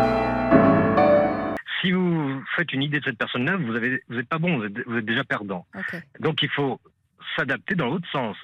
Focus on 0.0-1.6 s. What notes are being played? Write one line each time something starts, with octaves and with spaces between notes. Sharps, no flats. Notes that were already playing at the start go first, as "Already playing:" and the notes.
Already playing: B1 B2 A3 E5 G5
A1 G2 D3 A3 C#5 E5
D5 F#5